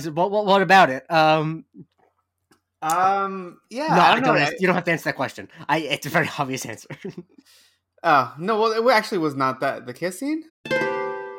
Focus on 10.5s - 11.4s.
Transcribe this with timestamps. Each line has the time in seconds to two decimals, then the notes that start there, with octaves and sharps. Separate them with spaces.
10.65 A5
10.71 C5
10.76 B4
10.81 G4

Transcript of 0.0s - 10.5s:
What, what, what about it? Um, um, yeah, no, I I don't don't know. ask- you don't have to answer that question. I, it's a very obvious answer. Oh no! Well, it actually was not that the kiss scene.